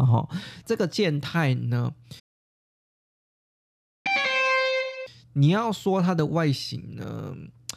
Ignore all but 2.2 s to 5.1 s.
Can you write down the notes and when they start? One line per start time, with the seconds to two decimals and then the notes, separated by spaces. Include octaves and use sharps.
4.07 G5
4.16 C#5
4.26 C5